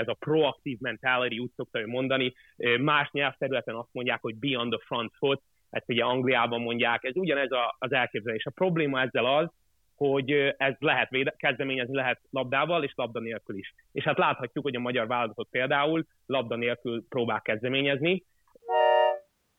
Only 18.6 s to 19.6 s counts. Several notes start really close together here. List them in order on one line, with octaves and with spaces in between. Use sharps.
A#4 F#4 A#5 D#5 D5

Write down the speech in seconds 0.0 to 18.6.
ez a proaktív mentality, úgy szokta ő mondani, más nyelvterületen azt mondják, hogy be on the front foot, ezt ugye Angliában mondják, ez ugyanez a, az elképzelés. A probléma ezzel az, hogy ez lehet véde, kezdeményezni lehet labdával és labda nélkül is. És hát láthatjuk, hogy a magyar válogatott például labda nélkül próbál kezdeményezni,